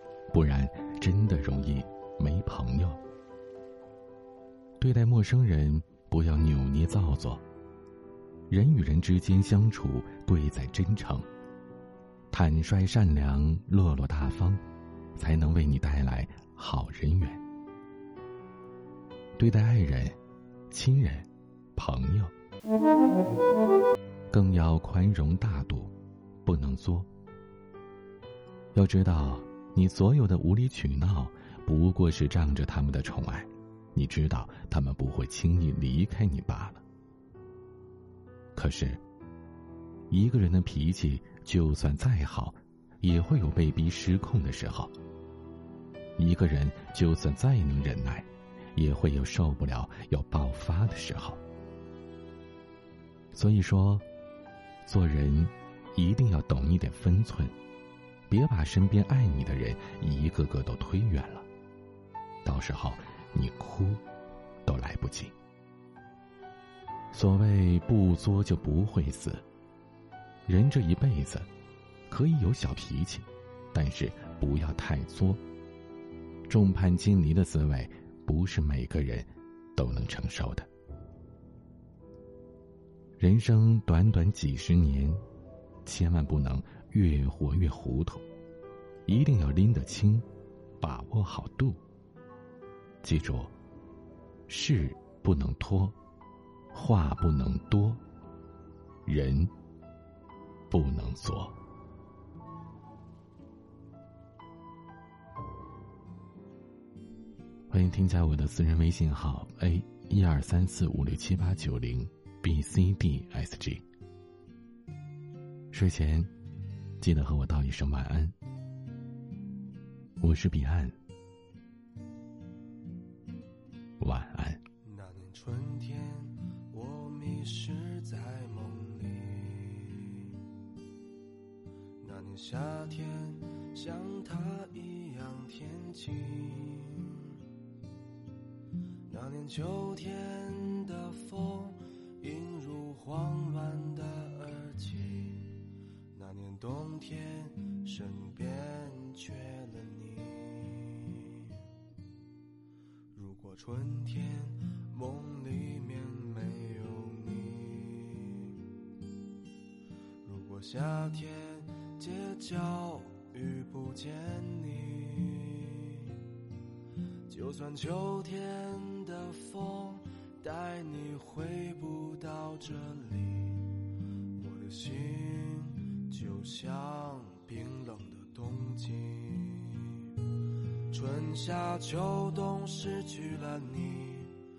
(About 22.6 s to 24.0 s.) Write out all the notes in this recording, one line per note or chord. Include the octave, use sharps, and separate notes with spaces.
A3
D#4
C4
F#3
A#2
B4
A3
G4
B4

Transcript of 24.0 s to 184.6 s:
更要宽容大度，不能作。要知道，你所有的无理取闹，不过是仗着他们的宠爱。你知道，他们不会轻易离开你罢了。可是，一个人的脾气就算再好，也会有被逼失控的时候。一个人就算再能忍耐，也会有受不了要爆发的时候。所以说，做人一定要懂一点分寸，别把身边爱你的人一个个都推远了，到时候你哭都来不及。所谓不作就不会死，人这一辈子可以有小脾气，但是不要太作。众叛亲离的滋味，不是每个人都能承受的。人生短短几十年，千万不能越活越糊涂，一定要拎得清，把握好度。记住，事不能拖。话不能多，人不能做。欢迎添加我的私人微信号 a 一二三四五六七八九零 b c d s g。睡前记得和我道一声晚安。我是彼岸，晚安。那年春天。我迷失在梦里，那年夏天像他一样天晴，那年秋天的风映入慌乱的耳际，那年冬天身边缺了你。如果春天梦里面没有你，如果。夏天街角遇不见你，就算秋天的风带你回不到这里，我的心就像冰冷的冬季。春夏秋冬失去了你，